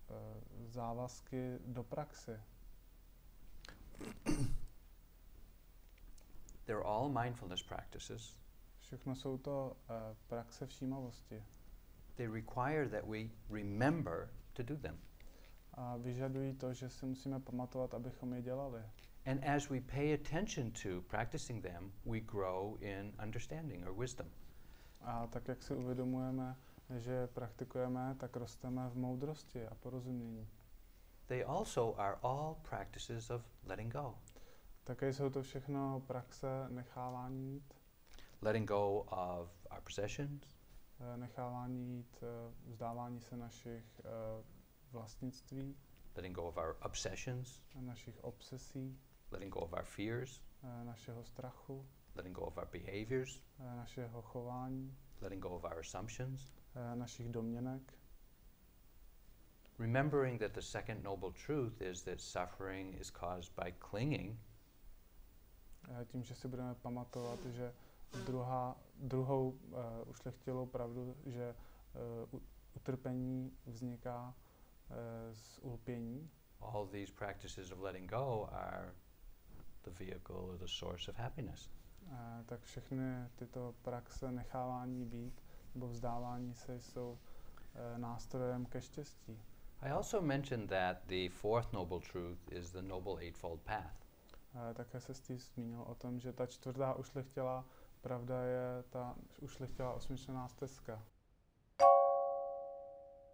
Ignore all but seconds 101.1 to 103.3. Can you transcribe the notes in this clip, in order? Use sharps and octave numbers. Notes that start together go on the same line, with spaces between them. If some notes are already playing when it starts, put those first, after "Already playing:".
C#5 F5 G5 C#6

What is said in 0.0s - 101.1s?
závazky do praxe. They're all mindfulness practices. Všechno jsou to e, praxe všímavosti They require that we remember to do them. a vyžadují to, že si musíme pamatovat, abychom je dělali. And as we pay attention to practicing them, we grow in understanding or wisdom. A tak, jak si uvědomujeme, že je praktikujeme, tak rosteme v moudrosti a porozumění. They also are all practices of letting go. Také jsou to všechno praxe nechávání jít, Letting go of our possessions, eh, nechávání jít, eh, vzdávání se našich eh, vlastnictví, letting go of our obsessions, našich obsesí, letting go of our fears, eh, našeho strachu, letting go of our behaviors, eh, našeho chování, letting go of our assumptions. eh, našich domněnek. Remembering that the second noble truth is that suffering is caused by clinging Eh, Tím, že si budeme pamatovat, že druhá, druhou uh, ušlechtilou pravdu, že uh, utrpení vzniká uh, z ulpění, all these practices of letting go are the vehicle or the source of happiness. Uh, tak všechny tyto praxe nechávání být nebo vzdávání se jsou uh, nástrojem ke štěstí. I also mentioned that the fourth noble truth is the noble eightfold path. Uh, také se Steve zmínil o tom, že ta čtvrtá ušlechtilá pravda je ta ušlechtilá osmičlená stezka.